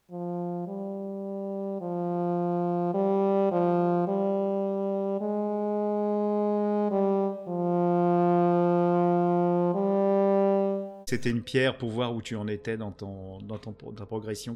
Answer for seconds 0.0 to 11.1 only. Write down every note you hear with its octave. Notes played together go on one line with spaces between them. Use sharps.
F3
G3
F3
G3
F3
G3
G#3
G3
F3
G3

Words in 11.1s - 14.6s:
c'était une pierre pour voir où tu en étais dans ton dans ton dans ta progression